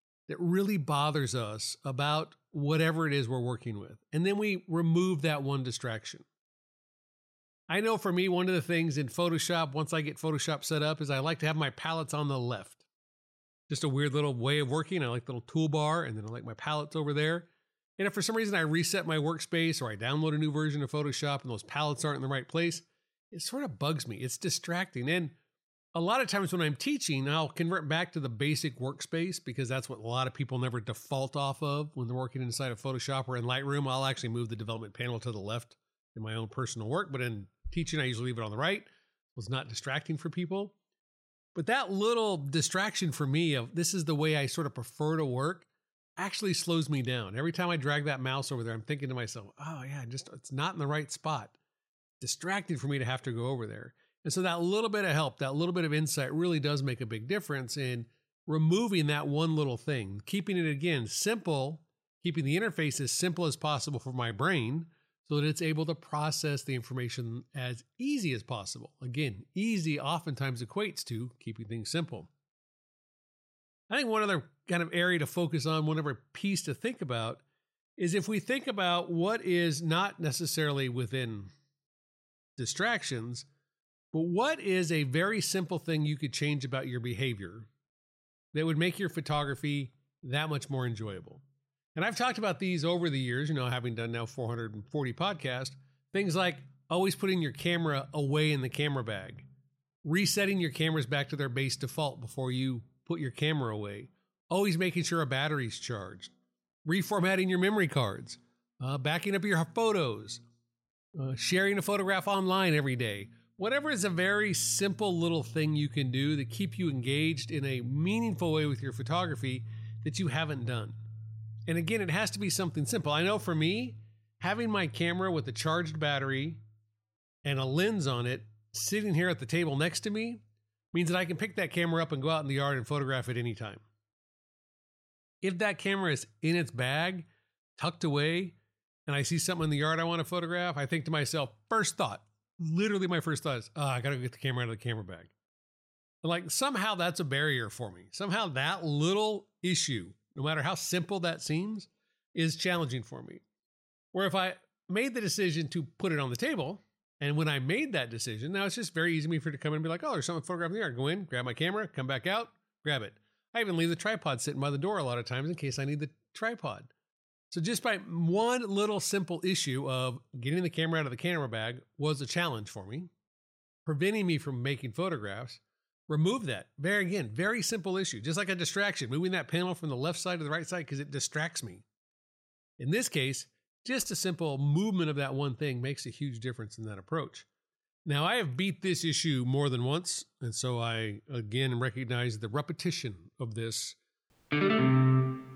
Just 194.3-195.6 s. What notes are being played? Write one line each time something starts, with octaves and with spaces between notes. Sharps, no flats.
D3
G3
A3
C3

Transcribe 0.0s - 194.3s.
that really bothers us about whatever it is we're working with. And then we remove that one distraction. I know for me, one of the things in Photoshop, once I get Photoshop set up, is I like to have my palettes on the left. Just a weird little way of working. I like the little toolbar, and then I like my palettes over there. And if for some reason I reset my workspace or I download a new version of Photoshop and those palettes aren't in the right place, it sort of bugs me. It's distracting. And a lot of times when I'm teaching, I'll convert back to the basic workspace because that's what a lot of people never default off of when they're working inside of Photoshop or in Lightroom. I'll actually move the development panel to the left in my own personal work, but in teaching, I usually leave it on the right. It was not distracting for people. But that little distraction for me of this is the way I sort of prefer to work actually slows me down. Every time I drag that mouse over there, I'm thinking to myself, oh yeah, just it's not in the right spot. Distracting for me to have to go over there. And so that little bit of help, that little bit of insight really does make a big difference in removing that one little thing, keeping it again simple, keeping the interface as simple as possible for my brain so that it's able to process the information as easy as possible. Again, easy oftentimes equates to keeping things simple. I think one other kind of area to focus on, one other piece to think about, is if we think about what is not necessarily within distractions, but what is a very simple thing you could change about your behavior that would make your photography that much more enjoyable? And I've talked about these over the years, you know, having done now 440 podcasts, things like always putting your camera away in the camera bag, resetting your cameras back to their base default before you put your camera away, always making sure a battery's charged, reformatting your memory cards, uh, backing up your photos, uh, sharing a photograph online every day, Whatever is a very simple little thing you can do to keep you engaged in a meaningful way with your photography that you haven't done. And again, it has to be something simple. I know for me, having my camera with a charged battery and a lens on it sitting here at the table next to me means that I can pick that camera up and go out in the yard and photograph it anytime. If that camera is in its bag, tucked away, and I see something in the yard I want to photograph, I think to myself, first thought, literally my first thought is, oh, I gotta get the camera out of the camera bag. And like somehow that's a barrier for me. Somehow that little issue, no matter how simple that seems, is challenging for me. Where if I made the decision to put it on the table, and when I made that decision, now it's just very easy for me to come in and be like, oh, there's something photographing in the yard. Go in, grab my camera, come back out, grab it. I even leave the tripod sitting by the door a lot of times in case I need the tripod. So just by one little simple issue of getting the camera out of the camera bag was a challenge for me, preventing me from making photographs. Remove that. Very again, very simple issue. Just like a distraction, moving that panel from the left side to the right side because it distracts me. In this case, just a simple movement of that one thing makes a huge difference in that approach. Now, I have beat this issue more than once, and so I again recognize the repetition of this